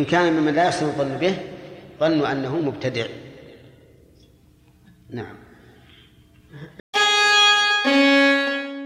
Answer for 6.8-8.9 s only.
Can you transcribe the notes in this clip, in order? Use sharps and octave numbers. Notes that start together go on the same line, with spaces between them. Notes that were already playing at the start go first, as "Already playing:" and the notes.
G#4
C#4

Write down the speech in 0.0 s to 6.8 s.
كان ممن لا يحسن الظن به ظنوا أنه مبتدع. نعم.